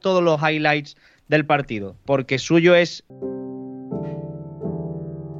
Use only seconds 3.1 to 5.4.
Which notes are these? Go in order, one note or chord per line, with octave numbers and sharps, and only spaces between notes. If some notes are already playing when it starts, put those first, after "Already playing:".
Already playing: C3 G3 C4
C3 G3 C4 G4 C5
E2 D3 G3 E4 A4
E2 D3 G3 E4 A4